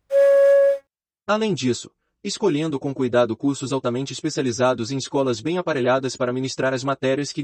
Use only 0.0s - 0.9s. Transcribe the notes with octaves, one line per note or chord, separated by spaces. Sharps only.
C#5